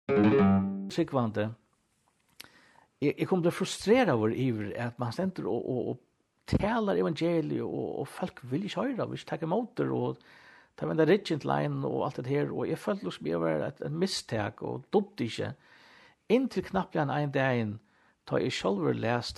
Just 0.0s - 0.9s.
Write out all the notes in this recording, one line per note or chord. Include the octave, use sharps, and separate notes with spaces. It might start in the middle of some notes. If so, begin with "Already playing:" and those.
C#3
G#2
A2
C#3
G2